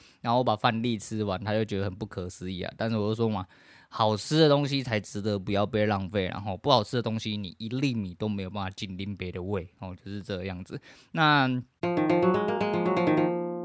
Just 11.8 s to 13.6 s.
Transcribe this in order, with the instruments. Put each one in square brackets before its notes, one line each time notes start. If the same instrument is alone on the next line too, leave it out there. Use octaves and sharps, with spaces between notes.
[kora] F3
D#3
F3
F#3
G#3
A#3
G#3
F3
F#3
F3
D#3
F3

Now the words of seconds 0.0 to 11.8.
然后我把饭粒吃完，她就觉得很不可思议啊，但是我就说嘛。好吃的东西才值得，不要被浪费。然后不好吃的东西，你一粒米都没有办法进林北的胃，哦，就是这个样子。那